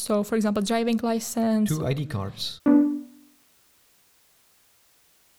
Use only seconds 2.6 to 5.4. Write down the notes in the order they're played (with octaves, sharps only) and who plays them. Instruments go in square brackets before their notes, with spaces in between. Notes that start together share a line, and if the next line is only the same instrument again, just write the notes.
[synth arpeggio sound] B3 D4